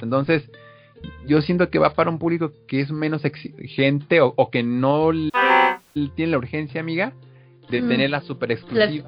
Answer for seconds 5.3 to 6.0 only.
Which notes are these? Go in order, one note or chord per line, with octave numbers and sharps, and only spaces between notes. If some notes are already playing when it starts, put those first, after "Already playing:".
F#3 G3 B3 C4 G4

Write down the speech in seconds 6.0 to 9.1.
tiene la urgencia, amiga, de Mm. tener las super Las exclusivas.